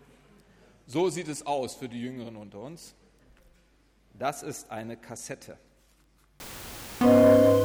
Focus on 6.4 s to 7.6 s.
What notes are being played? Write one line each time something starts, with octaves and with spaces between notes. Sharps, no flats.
G#2 B3 C#4 B4 C5 D#5 C6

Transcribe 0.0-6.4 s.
So sieht es aus für die Jüngeren unter uns. Das ist eine Kassette.